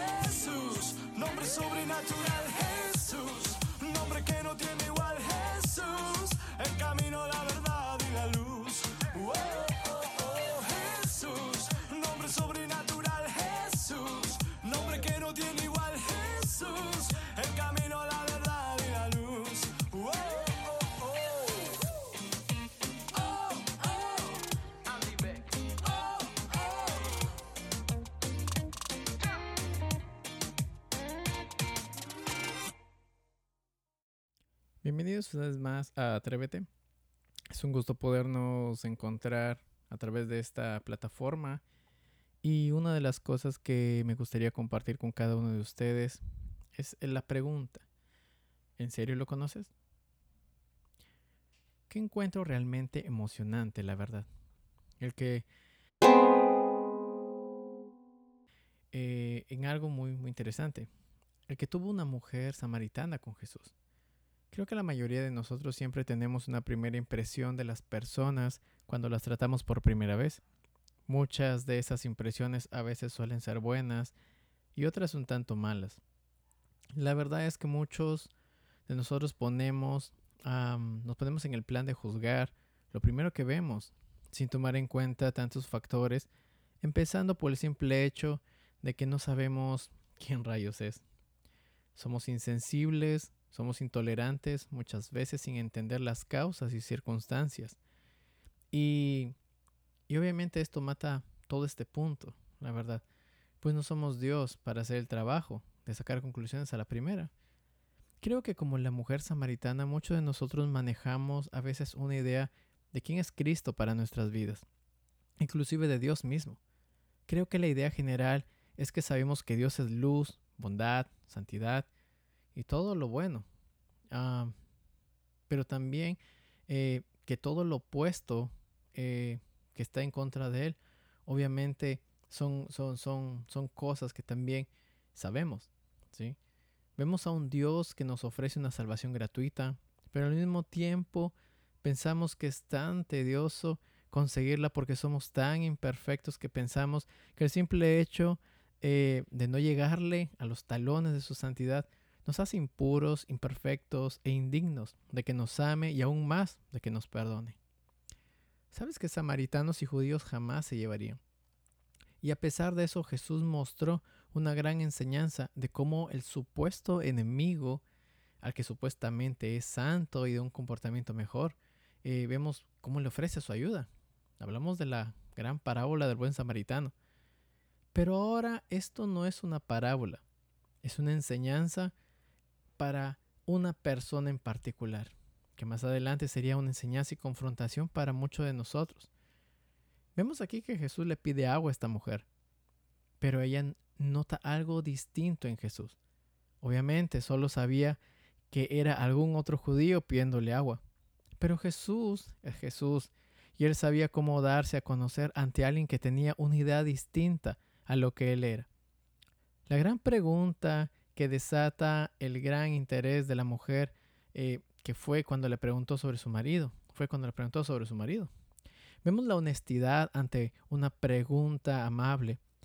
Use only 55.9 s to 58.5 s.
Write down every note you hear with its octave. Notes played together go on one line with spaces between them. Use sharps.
G#3 B3 C4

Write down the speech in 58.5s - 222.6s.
eh, en algo muy, muy interesante, el que tuvo una mujer samaritana con Jesús. Creo que la mayoría de nosotros siempre tenemos una primera impresión de las personas cuando las tratamos por primera vez. Muchas de esas impresiones a veces suelen ser buenas y otras un tanto malas. La verdad es que muchos de nosotros ponemos, nos ponemos en el plan de juzgar lo primero que vemos, sin tomar en cuenta tantos factores, empezando por el simple hecho de que no sabemos quién rayos es. Somos insensibles, somos intolerantes, muchas veces sin entender las causas y circunstancias. Y, y obviamente esto mata todo este punto, la verdad. Pues no somos Dios para hacer el trabajo de sacar conclusiones a la primera. Creo que como la mujer samaritana, muchos de nosotros manejamos a veces una idea de quién es Cristo para nuestras vidas, inclusive de Dios mismo. Creo que la idea general es que sabemos que Dios es luz, bondad, santidad y todo lo bueno. Ah, pero también eh, que todo lo opuesto eh, que está en contra de Él, obviamente son, son, son, son cosas que también sabemos. ¿sí? Vemos a un Dios que nos ofrece una salvación gratuita, pero al mismo tiempo pensamos que es tan tedioso conseguirla porque somos tan imperfectos que pensamos que el simple hecho eh, de no llegarle a los talones de su santidad nos hace impuros, imperfectos e indignos de que nos ame y aún más de que nos perdone. ¿Sabes que samaritanos y judíos jamás se llevarían? Y a pesar de eso Jesús mostró una gran enseñanza de cómo el supuesto enemigo, al que supuestamente es santo y de un comportamiento mejor, eh, vemos cómo le ofrece su ayuda. Hablamos de la gran parábola del buen samaritano. Pero ahora esto no es una parábola, es una enseñanza para una persona en particular, que más adelante sería una enseñanza y confrontación para muchos de nosotros. Vemos aquí que Jesús le pide agua a esta mujer, pero ella nota algo distinto en Jesús. Obviamente solo sabía que era algún otro judío pidiéndole agua, pero Jesús es Jesús y él sabía cómo darse a conocer ante alguien que tenía una idea distinta a lo que él era. La gran pregunta que desata el gran interés de la mujer, eh, que fue cuando le preguntó sobre su marido, fue cuando le preguntó sobre su marido. Vemos la honestidad ante una pregunta amable,